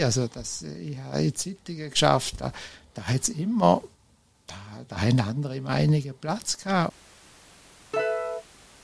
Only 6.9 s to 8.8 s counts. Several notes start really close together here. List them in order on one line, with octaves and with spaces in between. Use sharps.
A4 E5 B4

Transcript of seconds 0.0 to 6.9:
Also das, ich habe in Zeitungen geschafft, da, da hat es immer, da, da haben andere Meinungen Platz gehabt.